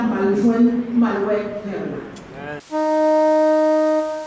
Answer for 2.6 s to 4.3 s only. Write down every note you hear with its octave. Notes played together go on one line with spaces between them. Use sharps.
D#4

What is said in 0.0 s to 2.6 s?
mal joint, mal faire là.